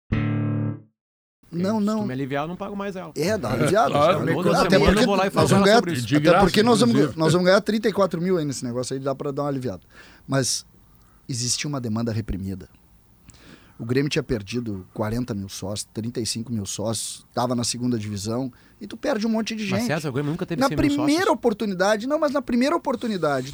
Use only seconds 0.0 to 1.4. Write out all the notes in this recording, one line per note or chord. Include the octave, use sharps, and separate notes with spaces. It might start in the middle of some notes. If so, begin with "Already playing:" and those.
A2 D3